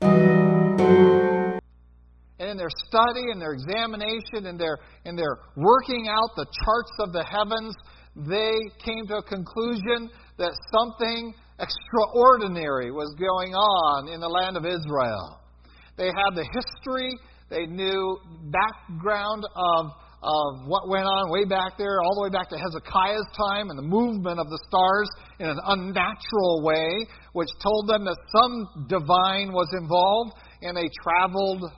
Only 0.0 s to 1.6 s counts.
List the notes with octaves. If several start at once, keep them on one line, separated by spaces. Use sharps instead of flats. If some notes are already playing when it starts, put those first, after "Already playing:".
E3 F#3 G3 D#5
F#3 F#4 A4 C5